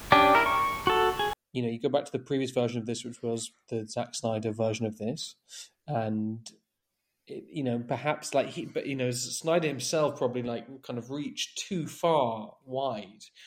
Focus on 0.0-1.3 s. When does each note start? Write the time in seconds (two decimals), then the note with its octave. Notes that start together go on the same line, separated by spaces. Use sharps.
0.12 C#4 D4 G4 D5
0.35 E4 A#4
0.46 C#6
0.87 F#4 A4
1.19 G#4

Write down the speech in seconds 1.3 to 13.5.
you know you go back to the previous version of this, which was the Zack Snyder version of this, and it, you know perhaps like he, but you know Snyder himself probably like kind of reached too far wide